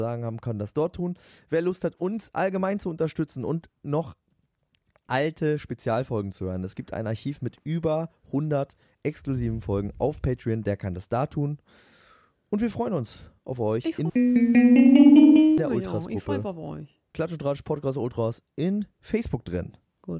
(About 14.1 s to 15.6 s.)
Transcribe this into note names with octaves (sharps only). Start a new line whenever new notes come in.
B3
A#3
B3
C#4
D4
D#4
D#4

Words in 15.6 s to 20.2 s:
der auch. Ich freue mich Ultras-Gruppe. auf euch. Klatsch und Tratsch Podcast Ultras in Facebook drin. Gut.